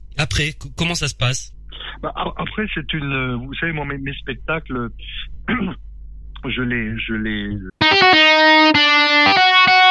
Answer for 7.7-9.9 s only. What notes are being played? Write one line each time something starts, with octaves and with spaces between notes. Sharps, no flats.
D#4
G4
F#4
D#4
D4
G4
F#4
F#4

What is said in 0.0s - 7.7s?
Après, comment ça se passe? Bah, après, c'est une. euh, Vous savez, moi, mes spectacles, je les, je les,